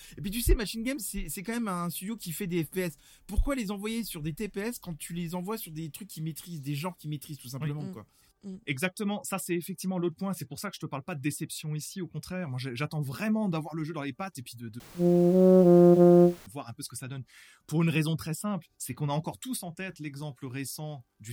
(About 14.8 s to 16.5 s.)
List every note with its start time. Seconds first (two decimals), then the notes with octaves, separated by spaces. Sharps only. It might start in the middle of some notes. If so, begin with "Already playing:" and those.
14.97 F3
15.31 F#3
15.63 F3
15.97 F3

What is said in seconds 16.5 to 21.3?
voir un peu ce que ça donne. Pour une raison très simple, c'est qu'on a encore tous en tête l'exemple récent du